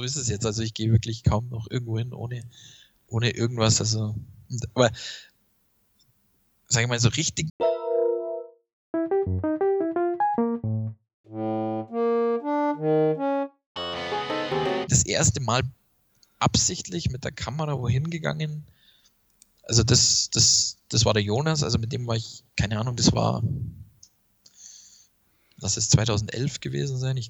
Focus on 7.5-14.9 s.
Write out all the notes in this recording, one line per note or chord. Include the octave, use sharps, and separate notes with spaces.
F4 A#4 B4 E5
E4
G4
F#2
D#4
G4
E4
F4
G#5
A#3
A2
A2
A#3
D4
D#3
C#4
F2 F#4
C#2 B3
G#4
D#4 A4 C5
D#2 C4 G4 G#4
F#3 A3 C4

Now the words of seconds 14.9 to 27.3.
das erste Mal absichtlich mit der Kamera wohin gegangen. Also das, das, das war der Jonas, also mit dem war ich, keine Ahnung, das war, lass es 2011 gewesen sein, ich